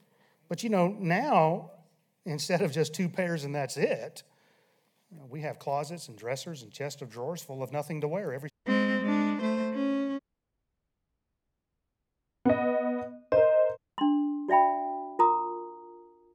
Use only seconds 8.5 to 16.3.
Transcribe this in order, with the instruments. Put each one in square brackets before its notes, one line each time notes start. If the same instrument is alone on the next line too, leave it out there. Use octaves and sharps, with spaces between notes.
[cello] G#3 C4
G#3 D4
A3 C5
C#4
[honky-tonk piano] B3 D#5
[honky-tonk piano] A#4 C5 [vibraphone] D#5
[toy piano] D4 C6
F#4 D5 E5 G5 B5
F4 A#4 A#5 D#6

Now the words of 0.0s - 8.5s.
But you know, now, instead of just two pairs and that's it, we have closets and dressers and chests of drawers full of nothing to wear every